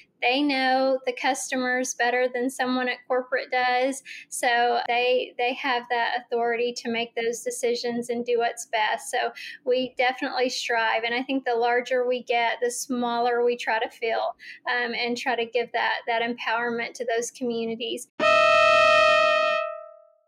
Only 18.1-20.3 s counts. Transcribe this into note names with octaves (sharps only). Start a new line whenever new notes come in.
D#5 E5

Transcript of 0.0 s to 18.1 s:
they know the customers better than someone at corporate does. So they they have that authority to make those decisions and do what's best. So we definitely strive and i think the larger we get the smaller we try to feel um, and try to give that that empowerment to those communities.